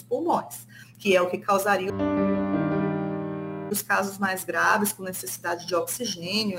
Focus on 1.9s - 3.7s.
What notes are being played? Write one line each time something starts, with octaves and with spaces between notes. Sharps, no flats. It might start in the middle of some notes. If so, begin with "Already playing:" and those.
Already playing: G2
D4
G3
D4
D#3
G3